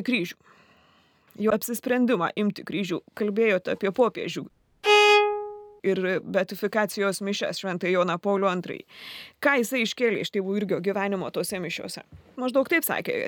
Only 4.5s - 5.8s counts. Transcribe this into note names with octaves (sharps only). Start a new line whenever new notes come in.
G#4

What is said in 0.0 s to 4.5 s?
kryžių jo apsisprendimą imti kryžių. Kalbėjote apie popiežių